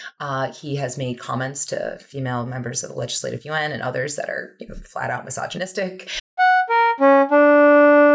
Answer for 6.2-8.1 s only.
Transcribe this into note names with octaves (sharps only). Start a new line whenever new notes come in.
F#5
A#4
C#4
D4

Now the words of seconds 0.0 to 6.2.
uh, he has made comments to female members of the Legislative Yuan and others that are you know, flat flat out misogynistic.